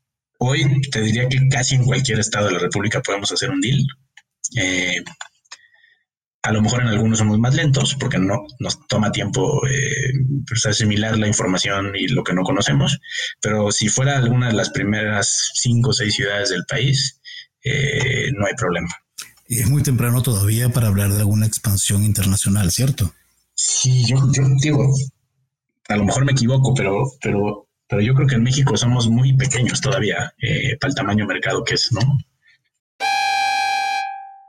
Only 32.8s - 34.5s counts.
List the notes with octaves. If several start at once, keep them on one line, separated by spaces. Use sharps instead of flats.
G5 G#5